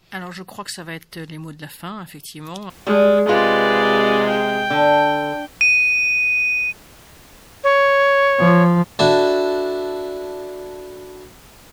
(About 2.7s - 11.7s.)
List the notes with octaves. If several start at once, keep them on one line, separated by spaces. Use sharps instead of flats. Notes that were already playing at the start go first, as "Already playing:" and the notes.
G3 G#3
C3 G#3 F4 B4 D5
G5
D3
D#7
C#5
F3
D4 E4 F#4 A4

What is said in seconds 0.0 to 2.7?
Alors je crois que ça va être les mots de la fin, effectivement.